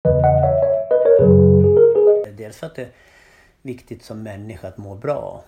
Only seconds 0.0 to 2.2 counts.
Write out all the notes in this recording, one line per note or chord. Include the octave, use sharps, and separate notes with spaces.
E2 C#3 E3 B4 D#5
D#5 F#5
C#5 E5
C#5 E5
B4 D#5
A#4 C#5
F#2 C#3 F#3 G#4 B4
G#4
A#4
G#4 B4
D#5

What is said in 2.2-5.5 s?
Dels för att det är viktigt som människa att må bra.